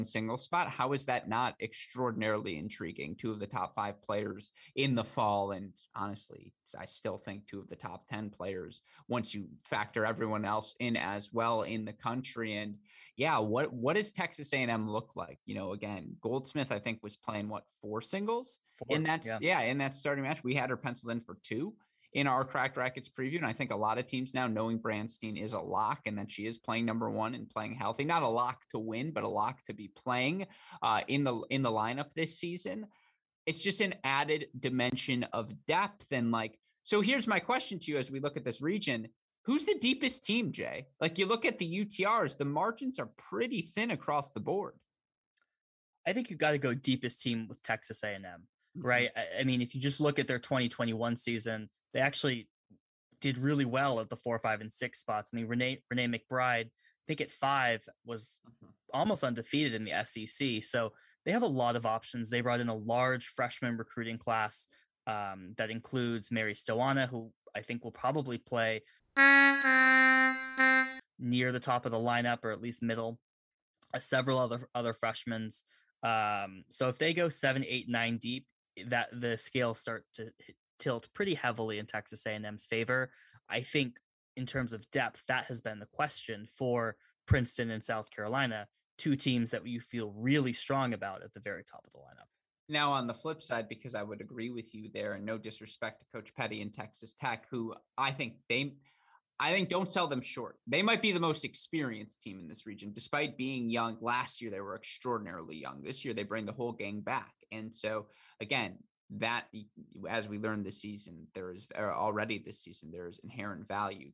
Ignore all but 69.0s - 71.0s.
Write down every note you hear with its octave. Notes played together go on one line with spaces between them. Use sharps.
C#4
C4
C4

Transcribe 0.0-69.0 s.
single spot. How is that not extraordinarily intriguing? Two of the top five players in the fall, and honestly, I still think two of the top ten players once you factor everyone else in as well in the country. And yeah, what what does Texas A&M look like? You know, again, Goldsmith I think was playing what four singles four, in that yeah. yeah in that starting match. We had her penciled in for two in our Cracked Racquets preview. And I think a lot of teams now, knowing Branstein is a lock and that she is playing number one and playing healthy, not a lock to win, but a lock to be playing uh, in the in the lineup this season. It's just an added dimension of depth and like So here's my question to you as we look at this region. Who's the deepest team, Jay? Like you look at the UTRs, the margins are pretty thin across the board. I think you've got to go deepest team with Texas A&M. Right? I, I mean, if you just look at their 2021 season, they actually did really well at the four, five, and six spots. I mean, Renee Renee McBride, I think at five was mm-hmm. almost undefeated in the SEC. So they have a lot of options. They brought in a large freshman recruiting class um, that includes Mary Stoiana, who I think will probably play